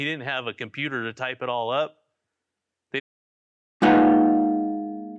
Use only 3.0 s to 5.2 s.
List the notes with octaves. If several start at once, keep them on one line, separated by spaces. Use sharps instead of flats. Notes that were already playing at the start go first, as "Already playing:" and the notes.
G#3 A#3 D#4 F4 B4 F#5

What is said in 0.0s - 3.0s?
He didn't have a computer to type it all up. They